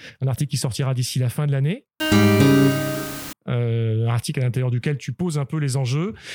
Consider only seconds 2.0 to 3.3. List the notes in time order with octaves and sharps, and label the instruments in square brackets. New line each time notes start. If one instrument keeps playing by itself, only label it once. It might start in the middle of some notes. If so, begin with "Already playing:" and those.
Already playing: [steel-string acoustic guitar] D#4
[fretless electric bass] G#2 [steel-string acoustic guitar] G3
[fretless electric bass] C#3 [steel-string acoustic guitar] D#4